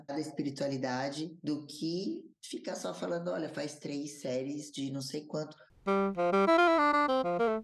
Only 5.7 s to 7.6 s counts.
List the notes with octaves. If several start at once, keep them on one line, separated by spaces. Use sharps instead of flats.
G3
F3
G3
E4
F4
E4
D4
D4
C4
F3
A#3
A3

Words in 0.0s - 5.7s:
da espiritualidade, do que ficar só falando, olha, faz três séries de não sei quanto.